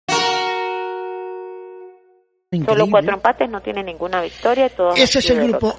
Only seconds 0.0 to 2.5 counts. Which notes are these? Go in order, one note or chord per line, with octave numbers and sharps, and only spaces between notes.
F#4 A#4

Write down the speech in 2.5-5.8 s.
Increíble. Solo cuatro empates, no tiene ninguna victoria. Todos Ese es el grupo.